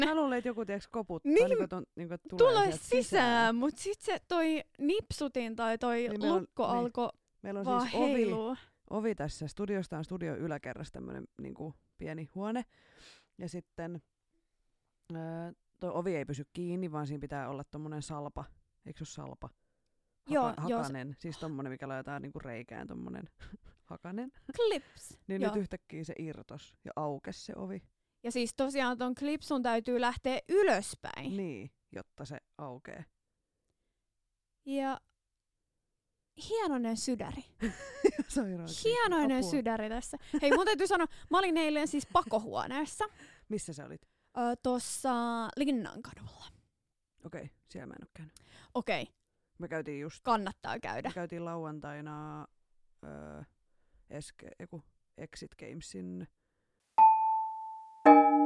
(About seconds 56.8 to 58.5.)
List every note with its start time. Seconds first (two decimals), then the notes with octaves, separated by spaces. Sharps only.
56.98 A5
58.06 D4 A#4 D#5 G#5